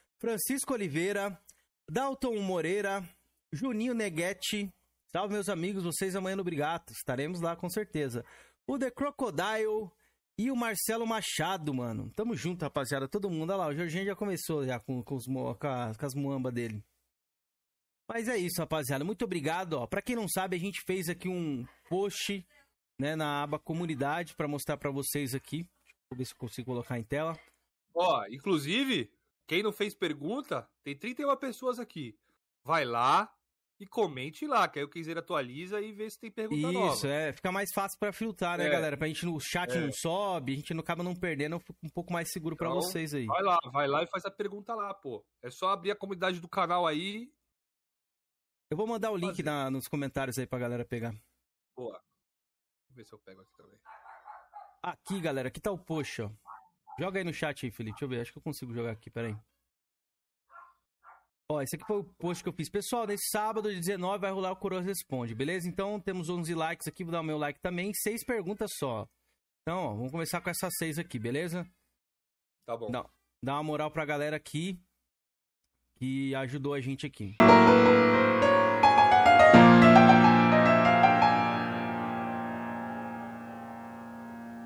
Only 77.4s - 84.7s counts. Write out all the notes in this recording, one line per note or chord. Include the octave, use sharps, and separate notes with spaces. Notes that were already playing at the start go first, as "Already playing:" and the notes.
Already playing: A2 F#3 A#3 E5
A#4
B4
B4
C5
C#5
G#5
G#5
F#5
F5
D#5
A#2 F3 A#3 F5
E5
G5
G5
G#5
D#5
E5
F5
G5
G#5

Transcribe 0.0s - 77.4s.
Francisco Oliveira, Dalton Moreira, Juninho Neguete. Salve, meus amigos, vocês amanhã no Brigato. Estaremos lá com certeza. O The Crocodile e o Marcelo Machado, mano. Tamo junto, rapaziada. Todo mundo. Olha lá, o Jorginho já começou já com, com, os, com, com as muambas dele. Mas é isso, rapaziada. Muito obrigado, ó. Pra quem não sabe, a gente fez aqui um post, né, na aba comunidade pra mostrar pra vocês aqui. Deixa eu ver se eu consigo colocar em tela. Ó, inclusive, quem não fez pergunta, tem 31 pessoas aqui. Vai lá e comente lá, que aí o Kenzeira atualiza e vê se tem pergunta Isso, nova. é. Fica mais fácil pra filtrar, né, É. galera? Pra gente no chat É. não sobe, a gente não acaba não perdendo, fica um pouco mais seguro pra Então, vocês aí. Vai lá, vai lá e faz a pergunta lá, pô. É só abrir a comunidade do canal aí. Eu vou mandar o link na- nos comentários aí pra galera pegar. Boa. Vou ver se eu pego aqui também. Aqui, galera, aqui tá o post, ó. Joga aí no chat aí, Felipe. Deixa eu ver, acho que eu consigo jogar aqui, peraí. Ó, esse aqui foi o post que eu fiz. Pessoal, nesse sábado, de 19, vai rolar o Coroas Responde, beleza? Então, temos 11 likes aqui, vou dar o meu like também. Seis perguntas só. Então, ó, vamos começar com essas seis aqui, beleza? Tá bom. Dá, dá uma moral pra galera aqui que ajudou a gente aqui.